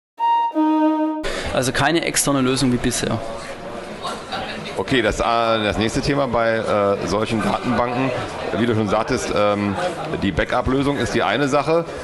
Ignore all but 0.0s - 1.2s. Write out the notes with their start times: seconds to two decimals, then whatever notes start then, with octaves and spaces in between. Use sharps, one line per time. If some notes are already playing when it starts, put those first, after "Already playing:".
0.19 A#5
0.53 D#4